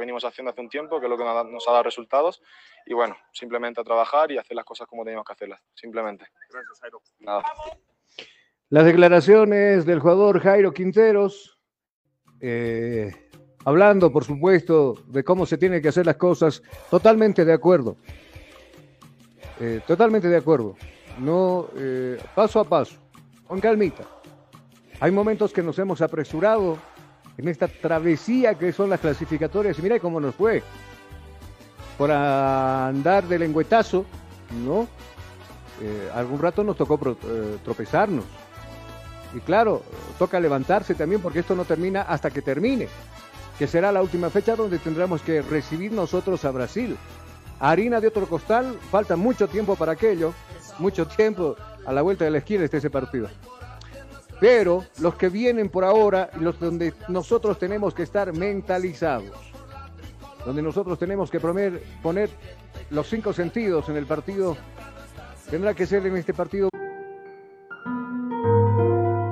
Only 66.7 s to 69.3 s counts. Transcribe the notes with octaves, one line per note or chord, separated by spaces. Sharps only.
G4
C#7
F6
B3
A#4
G#2
B4
F4
B4